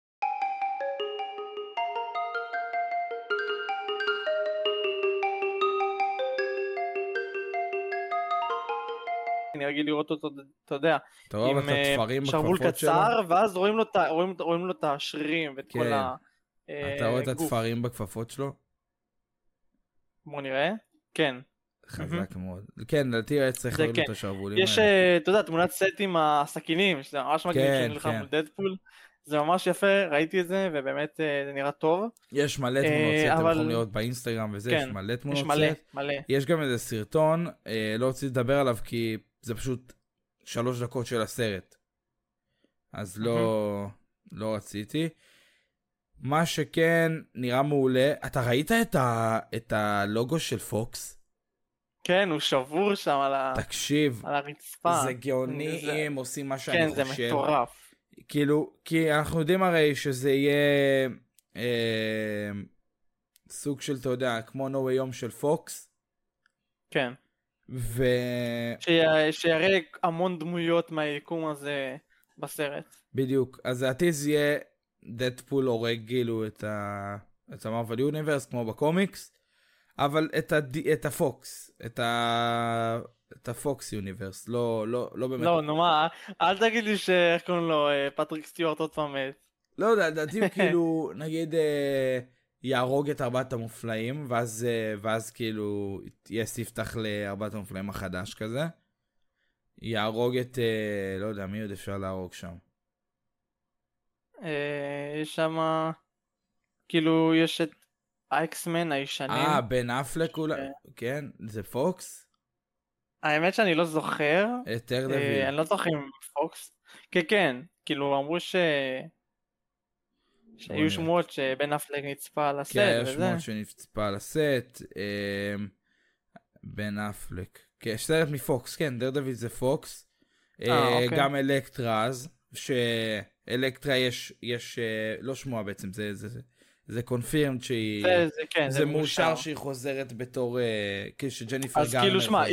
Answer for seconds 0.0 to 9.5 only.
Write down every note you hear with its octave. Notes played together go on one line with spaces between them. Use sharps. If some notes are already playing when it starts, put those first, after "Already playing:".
G5 G#5
G5
G5
C#5
G#4
G5
G#4
G#4
F5 A#5
A#4 A#5
F5 D#6
A#4 F6
F5 G6
F5
F5
A#4
G#4 F6
G6
G#4 F6
G5
G#4
G6
G#4 F6
D#5
D#5
G#4
G4
G4
G5
G4
G4 D#6
G5
G5
C5
G4 G#6
G4
F5
G4
A#4 G6
G4
F5
G4
F5 G#6
F5 D#6
F5 D#6
A#5
A#4 C6
A#4 G#5
A#4
F5
F5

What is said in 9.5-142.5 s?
אני רגיל לראות אותו אתה יודע רואה עם את אה, שרוול בכפפות שלו? קצר ואז רואים לו רואים- רואים לו את השרירים ואת כל כן. ה... אה, אתה רואה את. התפרים בכפפות שלו? בוא נראה כן חזק מאוד. כן, לדעתי היה צריך להוריד כן. את השרוולים יש האלה. אה, אתה יודע תמונת סט עם הסכינים שזה ממש מגניב כן, שהוא נלחם כן. דדפול זה ממש יפה, ראיתי את זה, ובאמת אה, זה נראה טוב. יש מלא אה, תמונות סט, אתם אבל- יכולים לראות באינסטגרם וזה, יש כן, מלא תמונות יש מלא. מלא. יש גם איזה סרטון, אה, לא רציתי לדבר עליו כי זה פשוט שלוש דקות של הסרט. אז לא, לא רציתי. מה שכן נראה מעולה, אתה ראית את, ה, את הלוגו של פוקס? כן, הוא שבור שם על, ה... תקשיב, על הרצפה. זה גאוני זה- אם עושים מה שאני כן, חושב. זה מטורף. כאילו, כי אנחנו יודעים הרי שזה יהיה אה, סוג של, אתה יודע, כמו Way Home של פוקס, כן. ו... ש- שיראה המון דמויות מהיקום הזה בסרט. בדיוק, אז העתיז יהיה דדפול הורג כאילו את ה... את ה Marvel Universe כמו בקומיקס, אבל את, הד... את הפוקס, את, ה... את ה Fox Universe, לא, לא, לא באמת, לא, נו מה, אל תגיד לי שאיך קוראים לו, אה, פטריק סטיוארט עוד פעם מת. לא יודע, לדעתי הוא כאילו, נגיד, אה, יהרוג את ארבעת המופלאים, ואז, אה, ואז כאילו, יהיה ספתח לארבעת המופלאים החדש כזה. יהרוג את, אה, לא יודע, מי עוד אפשר להרוג שם. אה, יש שם, כאילו, יש את האקסמן הישנים. אה, בן אפלק אולי, כן, זה פוקס? האמת שאני לא זוכר. את טר אה. אני לא זוכר אם פוקס. כן, כן, כאילו אמרו ש... שהיו. שמועות שבן אפלק נצפה על הסט כן, היה וזה. שמועות שנצפה על הסט, אה, בן אפלק. כן, סרט מפוקס, כן, דר דביל זה פוקס. אה, אוקיי. גם אלקטרז, שאלקטרה יש, יש, לא שמועה בעצם, זה, זה, זה קונפירמד שהיא, זה, זה, כן, זה מאושר שהיא חוזרת בתור, אה, כאילו שג'ניפר אז גרנר כאילו, שמע, אם